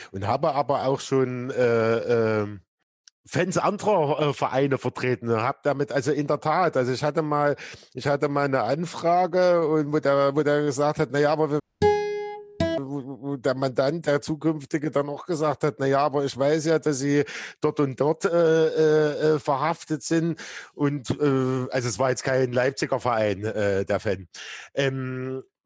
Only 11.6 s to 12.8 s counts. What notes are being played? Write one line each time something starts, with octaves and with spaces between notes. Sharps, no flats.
G#4
E4